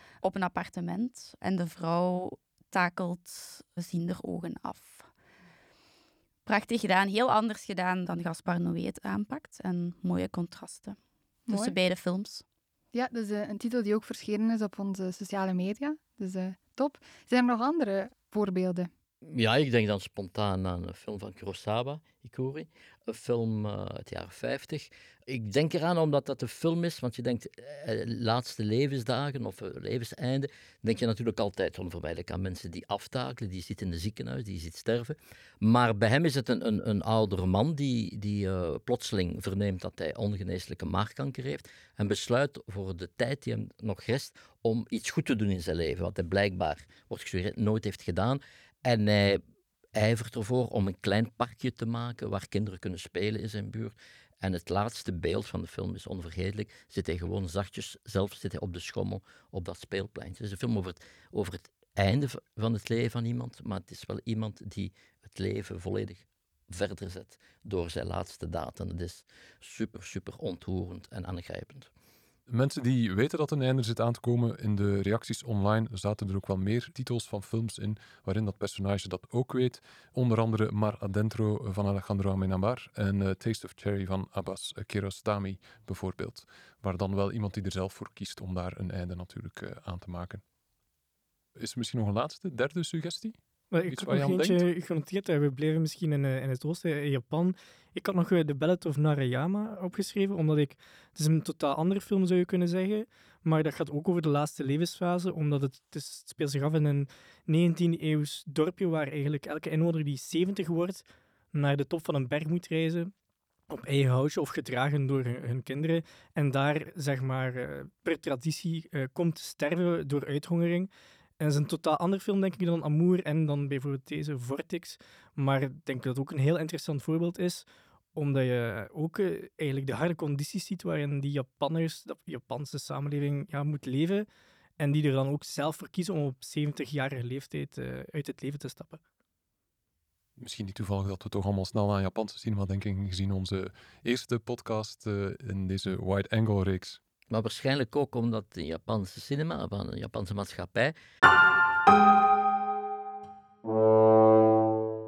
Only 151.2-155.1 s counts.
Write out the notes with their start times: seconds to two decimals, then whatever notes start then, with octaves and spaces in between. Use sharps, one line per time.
151.23 A5 C6 D6 F6 F#6 A6
151.87 G#3 G5 D#6
153.66 A2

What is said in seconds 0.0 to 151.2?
op een appartement en de vrouw takelt ziender ogen af. Prachtig gedaan, heel anders gedaan dan Gaspar Noé het aanpakt en mooie contrasten Mooi. tussen beide films. Ja, is uh, een titel die ook verschenen is op onze sociale media. Dus uh, top. Zijn er nog andere voorbeelden? Ja, ik denk dan spontaan aan een film van Kurosawa, Ikuri. Een film uh, uit de jaren 50. Ik denk eraan omdat dat een film is, want je denkt eh, laatste levensdagen of uh, levenseinde, denk je natuurlijk altijd onvermijdelijk aan mensen die aftakelen, die zitten in de ziekenhuis, die ziet sterven. Maar bij hem is het een, een, een oudere man die, die plotseling verneemt dat hij ongeneeslijke maagkanker heeft en besluit voor de tijd die hem nog rest om iets goed te doen in zijn leven, wat hij blijkbaar, wordt nooit heeft gedaan. En hij ijvert ervoor om een klein parkje te maken waar kinderen kunnen spelen in zijn buurt. En het laatste beeld van de film is onvergetelijk. Zit hij gewoon zachtjes, zelf zit hij op de schommel op dat speelpleintje. Het is een film over het, over het einde van het leven van iemand, maar het is wel iemand die het leven volledig verder zet door zijn laatste daad. En het is super, super ontroerend en aangrijpend. Mensen die weten dat een einde zit aan te komen, in de reacties online zaten er ook wel meer titels van films in waarin dat personage dat ook weet. Onder andere Mar Adentro van Alejandro Amenabar en uh, Taste of Cherry van Abbas Kiarostami bijvoorbeeld. Waar dan wel iemand die er zelf voor kiest om daar een einde natuurlijk uh, aan te maken. Is er misschien nog een laatste, derde suggestie? Maar ik had nog eentje genoteerd. We bleven misschien in, in het oosten, in Japan. Ik had nog The Ballad of Narayama opgeschreven, omdat ik... Het is een totaal andere film, zou je kunnen zeggen. Maar dat gaat ook over de laatste levensfase, omdat het, het, is, het speelt zich af in een 19e-eeuws dorpje waar eigenlijk elke inwoner die 70 wordt naar de top van een berg moet reizen op eigen houtje of gedragen door hun, kinderen. En daar, zeg maar, per traditie komt sterven door uithongering. En het is een totaal ander film, denk ik, dan Amour en dan bijvoorbeeld deze Vortex. Maar ik denk dat het ook een heel interessant voorbeeld is, omdat je ook uh, eigenlijk de harde condities ziet waarin die Japanners, de Japanse samenleving, ja, moet leven. En die er dan ook zelf voor kiezen om op 70-jarige leeftijd uh, uit het leven te stappen. Misschien niet toevallig dat we toch allemaal snel aan Japanse cinema denken, gezien onze eerste podcast uh, in deze wide-angle reeks. Maar waarschijnlijk ook omdat de Japanse cinema, van de Japanse maatschappij,